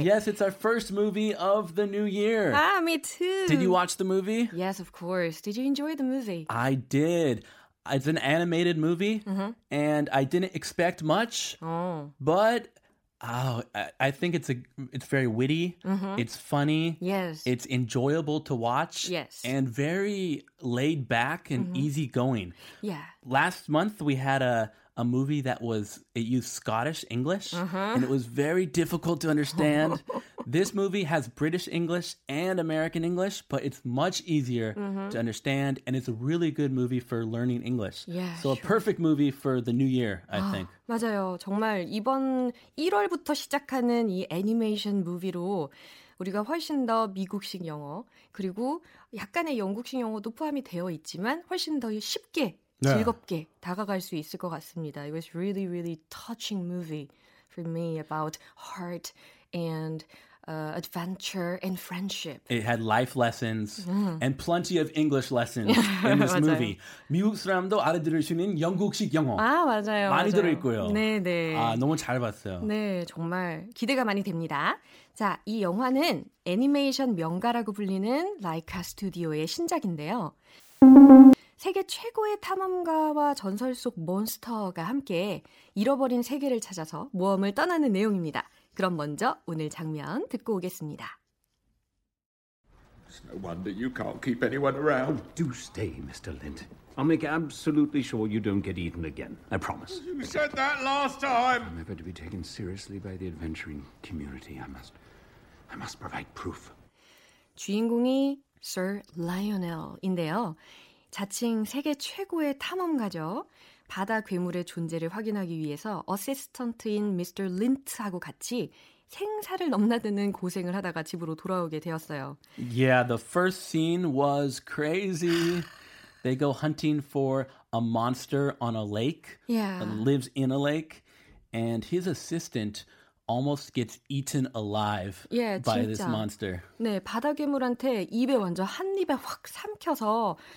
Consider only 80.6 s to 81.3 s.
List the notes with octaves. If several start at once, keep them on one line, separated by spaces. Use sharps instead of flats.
C4
C#4
C4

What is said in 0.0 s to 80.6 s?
Yes, it's our first movie of the new year. 아, me too. Did you watch the movie? Yes, of course. Did you enjoy the movie? I did. It's an animated movie, and I didn't expect much, 어. but oh, I, I think it's a it's very witty. Mm-hmm. It's funny. Yes. It's enjoyable to watch. Yes. And very laid back and mm-hmm. easygoing. yeah. Last month we had a a movie that was it used Scottish English and it was very difficult to understand. this movie has British English and American English, but it's much easier to understand and it's a really good movie for learning English. Yeah, so a sure. perfect movie for the new year, I think. 맞아요. 정말 이번 1월부터 시작하는 이 애니메이션 무비로 우리가 훨씬 더 미국식 영어 그리고 약간의 영국식 영어도 포함이 되어 있지만 훨씬 더 쉽게 네. 즐겁게 다가갈 수 있을 것 같습니다. It was really really touching movie for me about heart and uh, adventure and friendship. It had life lessons and plenty of English lessons in this movie. 미국 사람도 알아들을 수 있는 영국식 영어 아 맞아요. 많이 맞아요. 들어 있고요. 네네. 아, 너무 잘 봤어요. 네, 정말 기대가 많이 됩니다. 자, 이 영화는 애니메이션 명가라고 불리는 라이카 스튜디오의 신작인데요.